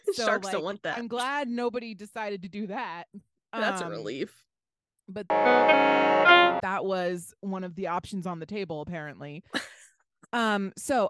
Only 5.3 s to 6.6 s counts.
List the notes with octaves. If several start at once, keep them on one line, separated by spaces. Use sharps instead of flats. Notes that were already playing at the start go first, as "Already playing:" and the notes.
Already playing: G#2 D#3 F#3
B3
D#4
C#4
F2 C#3 F#3 F4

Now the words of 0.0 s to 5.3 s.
so Sharks like, don't want that. i'm glad nobody decided to do that That's a Um, relief. but